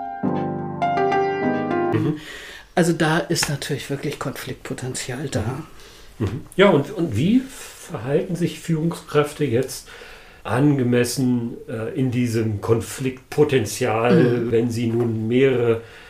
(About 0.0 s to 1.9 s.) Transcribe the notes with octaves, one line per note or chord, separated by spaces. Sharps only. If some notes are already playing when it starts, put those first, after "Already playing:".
Already playing: G#3 F5 G5
G2 D3 F3 B3
F5
G4
G4
G#2 D#3 B3
F4